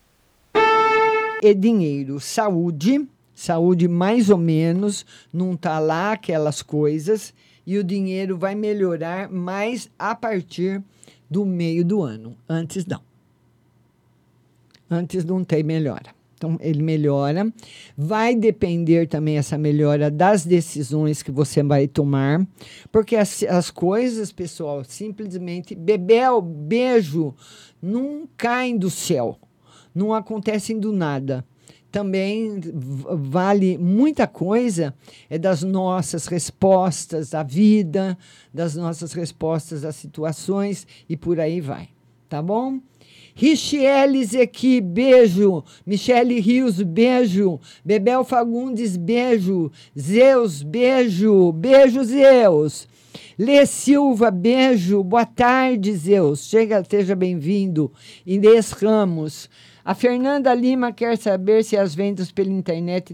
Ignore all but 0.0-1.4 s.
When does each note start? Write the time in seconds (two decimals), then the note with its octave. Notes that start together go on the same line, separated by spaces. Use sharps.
0.55 A4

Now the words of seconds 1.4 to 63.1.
e dinheiro. Saúde, saúde mais ou menos, não está lá aquelas coisas, e o dinheiro vai melhorar mais a partir do meio do ano. Antes não. Antes não tem melhora. Então, ele melhora. Vai depender também essa melhora das decisões que você vai tomar, porque as, as coisas, pessoal, simplesmente bebel, beijo, não caem do céu, não acontecem do nada. Também vale muita coisa é das nossas respostas à vida, das nossas respostas às situações e por aí vai. Tá bom? Richieles aqui, beijo. Michele Rios, beijo. Bebel Fagundes, beijo. Zeus, beijo. Beijo, Zeus. Lê Silva, beijo. Boa tarde, Zeus. Chega, seja bem-vindo. Inês Ramos. A Fernanda Lima quer saber se as vendas pela internet